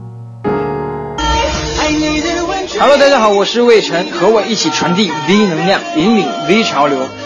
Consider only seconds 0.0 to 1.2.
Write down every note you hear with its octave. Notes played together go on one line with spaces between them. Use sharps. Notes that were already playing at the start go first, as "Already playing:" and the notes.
Already playing: A#2 F#3
D2 D3 F#3 A#3 G#4 A#4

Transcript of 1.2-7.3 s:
Hello，大家好，我是魏晨，和我一起传递 V 能量，引领 V 潮流。